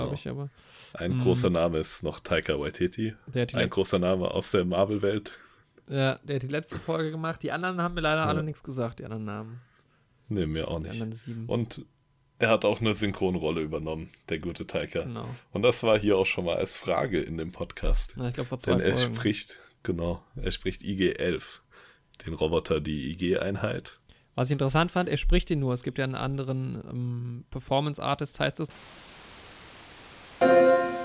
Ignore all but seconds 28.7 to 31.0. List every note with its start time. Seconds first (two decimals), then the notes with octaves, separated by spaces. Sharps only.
30.41 C4 F4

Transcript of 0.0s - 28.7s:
Glaube ich aber. Ein mm. großer Name ist noch Taika Waititi. Ein großer Name aus der Marvel-Welt. Ja, der hat die letzte Folge gemacht. Die anderen haben mir leider ja. alle nichts gesagt, die anderen Namen. Nee, mir auch nicht. Und er hat auch eine Synchronrolle übernommen, der gute Taika. Genau. Und das war hier auch schon mal als Frage in dem Podcast. Ja, ich glaube Denn er Folgen. spricht, genau, er spricht IG-11, den Roboter, die IG-Einheit. Was ich interessant fand, er spricht ihn nur. Es gibt ja einen anderen ähm, Performance-Artist, heißt das.